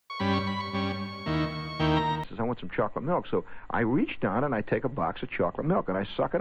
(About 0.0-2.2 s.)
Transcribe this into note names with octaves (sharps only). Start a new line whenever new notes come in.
C#6
G2 G3 C#4 B5
C#6
B5
C#6
G2 G3 C#4
D#2 D#3 A#3 E4
D#2 D#3 A#3 E4 G5
A#5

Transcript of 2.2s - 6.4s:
says, I want some chocolate milk. So I reach down and I take a box of chocolate milk and I suck it